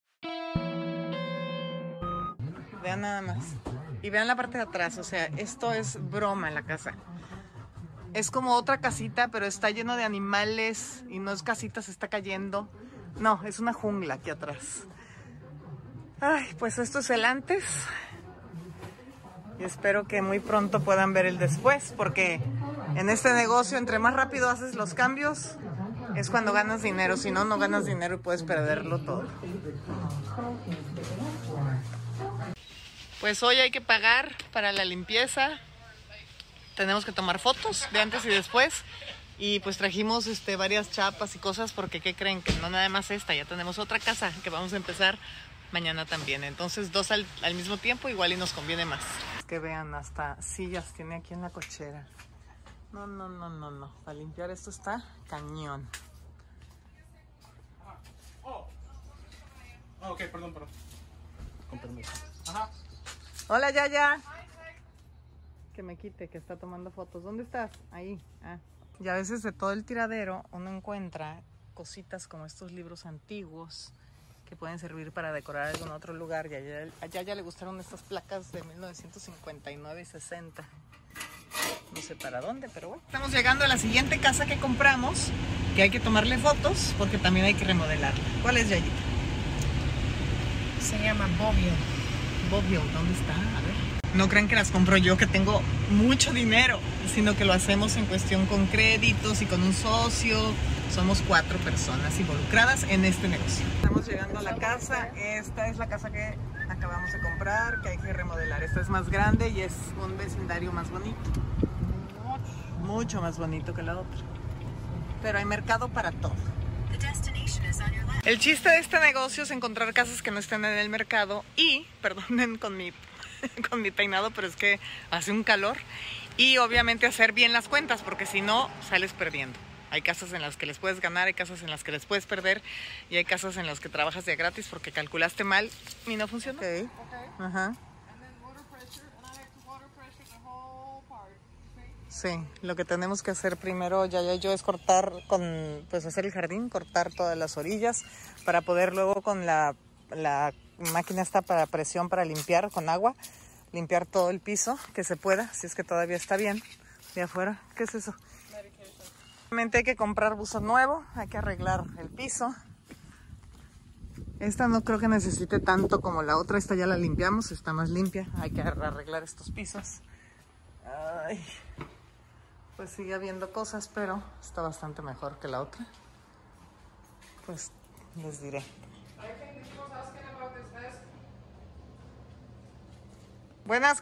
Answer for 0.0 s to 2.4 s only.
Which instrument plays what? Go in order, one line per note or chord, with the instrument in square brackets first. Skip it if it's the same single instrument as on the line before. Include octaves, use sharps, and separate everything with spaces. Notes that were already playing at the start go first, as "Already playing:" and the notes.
[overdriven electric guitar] E4 E5 [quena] F5
[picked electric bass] E3 F3 A#3 [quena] C#5
[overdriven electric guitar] C5
[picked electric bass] G1 F3 [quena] D#6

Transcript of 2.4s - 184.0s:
Vean nada más. Y vean la parte de atrás, o sea, esto es broma en la casa. Es como otra casita, pero está lleno de animales y no es casita, se está cayendo. No, es una jungla aquí atrás. Ay, pues esto es el antes. Y espero que muy pronto puedan ver el después, porque en este negocio, entre más rápido haces los cambios, es cuando ganas dinero. Si no, no ganas dinero y puedes perderlo todo. Pues hoy hay que pagar para la limpieza. Tenemos que tomar fotos de antes y después. Y pues trajimos este, varias chapas y cosas porque ¿qué creen? Que no nada más esta, ya tenemos otra casa que vamos a empezar mañana también. Entonces dos al, al mismo tiempo igual y nos conviene más. Que vean, hasta sillas tiene aquí en la cochera. No, no, no, no, no. Para limpiar esto está cañón. Oh, ok, perdón, perdón. Con permiso. Ajá. Hola, Yaya. Que me quite, que está tomando fotos. ¿Dónde estás? Ahí. Ah. Y a veces de todo el tiradero uno encuentra cositas como estos libros antiguos que pueden servir para decorar algún otro lugar. Y a Yaya, a Yaya le gustaron estas placas de 1959 y 60. No sé para dónde, pero bueno. Estamos llegando a la siguiente casa que compramos, que hay que tomarle fotos porque también hay que remodelarla. ¿Cuál es, Yayita? Se llama Bobbio. Bobbio, ¿dónde está? A ver. No crean que las compro yo, que tengo mucho dinero, sino que lo hacemos en cuestión con créditos y con un socio. Somos cuatro personas involucradas en este negocio. Estamos llegando a la casa. Esta es la casa que acabamos de comprar, que hay que remodelar. Esta es más grande y es un vecindario más bonito. Mucho más bonito que la otra. Pero hay mercado para todo. El chiste de este negocio es encontrar casas que no estén en el mercado y, perdonen con mi, con mi peinado, pero es que hace un calor, y obviamente hacer bien las cuentas, porque si no, sales perdiendo. Hay casas en las que les puedes ganar, hay casas en las que les puedes perder, y hay casas en las que trabajas de gratis porque calculaste mal y no funcionó. Ok. Ajá. And then motor pressure, and Sí, lo que tenemos que hacer primero, ya, ya yo, es cortar con, pues hacer el jardín, cortar todas las orillas para poder luego con la, la máquina esta para presión para limpiar con agua, limpiar todo el piso que se pueda, si es que todavía está bien de afuera. ¿Qué es eso? Obviamente hay que comprar buzo nuevo, hay que arreglar el piso. Esta no creo que necesite tanto como la otra, esta ya la limpiamos, está más limpia, hay que arreglar estos pisos. Ay, pues sigue habiendo cosas, pero está bastante mejor que la otra. Pues les diré. Buenas,